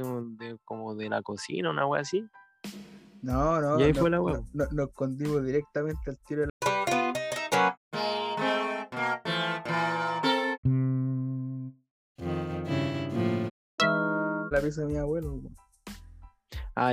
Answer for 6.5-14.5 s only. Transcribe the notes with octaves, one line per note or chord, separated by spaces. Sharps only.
G3 B4
B3 F4
D#4
D#4 E5
F#3 A#3 C#4 B4
A#2 G#3 A#3
G#3 A3 C4
B2 A#3
E3 F3 A3
A#2 E3
C4 A4 A#4
C3
F2 D#3
G2 C#3 E4
A2 F3 A#3
E3 G#3 D#4 B4 E5 C#6 F6